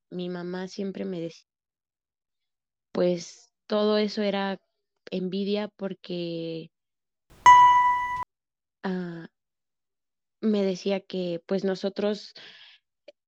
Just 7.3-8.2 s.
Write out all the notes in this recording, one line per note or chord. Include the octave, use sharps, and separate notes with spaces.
B5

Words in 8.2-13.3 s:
ah, me decía que pues nosotros